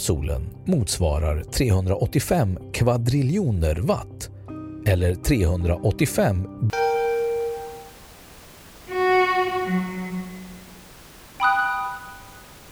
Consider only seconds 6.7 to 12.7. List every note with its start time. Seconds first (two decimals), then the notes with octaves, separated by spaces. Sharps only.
6.73 A#4 G5
8.91 F#4
9.63 F#3
11.40 G5 B5 D#6 F#6